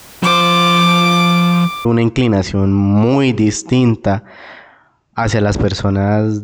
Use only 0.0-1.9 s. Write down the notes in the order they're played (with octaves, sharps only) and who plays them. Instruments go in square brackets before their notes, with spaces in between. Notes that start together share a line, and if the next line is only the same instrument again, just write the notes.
[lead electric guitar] F3 C5 [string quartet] D6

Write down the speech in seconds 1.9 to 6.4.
una inclinación muy distinta hacia las personas